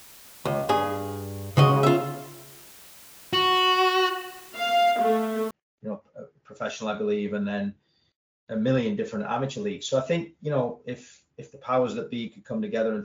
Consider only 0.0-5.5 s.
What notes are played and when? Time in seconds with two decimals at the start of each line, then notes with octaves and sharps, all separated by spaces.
0.45 C#2
0.69 G2 G#4
1.57 C#3 G#3 F#4 D#5
1.83 F4 E5
3.33 F#4
4.57 F5
5.01 A3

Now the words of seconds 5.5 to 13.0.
you know, professional, I believe. And then a million different amateur leagues. So I think you know if if the powers that be could come together and